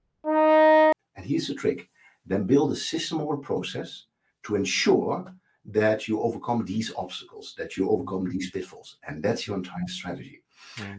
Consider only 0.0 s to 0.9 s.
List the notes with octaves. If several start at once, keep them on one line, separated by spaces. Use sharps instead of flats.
D#4